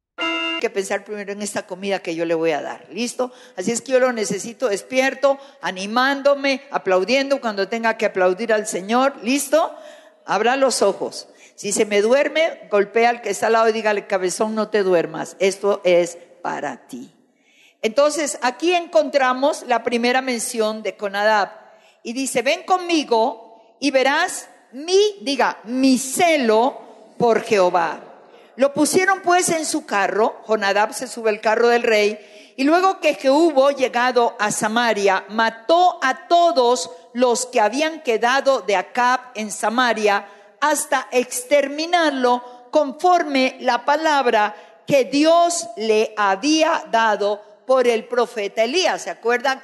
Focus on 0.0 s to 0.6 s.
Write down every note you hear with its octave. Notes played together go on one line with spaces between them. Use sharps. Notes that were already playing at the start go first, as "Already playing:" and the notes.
E4 F6 C7 F7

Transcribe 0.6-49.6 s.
que pensar primero en esta comida que yo le voy a dar. ¿Listo? Así es que yo lo necesito despierto, animándome, aplaudiendo cuando tenga que aplaudir al Señor. ¿Listo? Abra los ojos. Si se me duerme, golpea al que está al lado y dígale, cabezón, no te duermas. Esto es para ti. Entonces, aquí encontramos la primera mención de Conadab. Y dice, ven conmigo y verás mi, diga, mi celo por Jehová. Lo pusieron pues en su carro, Jonadab se sube al carro del rey, y luego que hubo llegado a Samaria, mató a todos los que habían quedado de Acab en Samaria hasta exterminarlo conforme la palabra que Dios le había dado por el profeta Elías. ¿Se acuerdan?